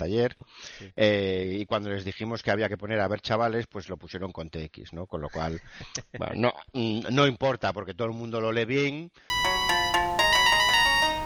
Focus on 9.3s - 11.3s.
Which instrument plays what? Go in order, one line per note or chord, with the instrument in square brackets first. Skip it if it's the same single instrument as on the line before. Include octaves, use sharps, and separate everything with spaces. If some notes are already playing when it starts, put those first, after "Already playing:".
Already playing: [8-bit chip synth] B5
[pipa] F#3
F3
F3
[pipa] G#3 [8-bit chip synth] A#5
[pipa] F#3 [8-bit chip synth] B5
[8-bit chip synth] A#5
[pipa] G#3
[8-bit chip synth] B5
[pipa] B3 [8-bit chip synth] A#5
[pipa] C#4
D#4